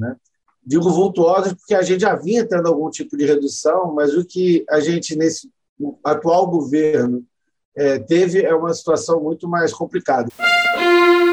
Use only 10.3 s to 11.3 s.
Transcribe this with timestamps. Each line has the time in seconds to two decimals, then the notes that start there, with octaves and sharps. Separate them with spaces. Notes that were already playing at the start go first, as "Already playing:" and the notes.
10.43 F5
10.77 F4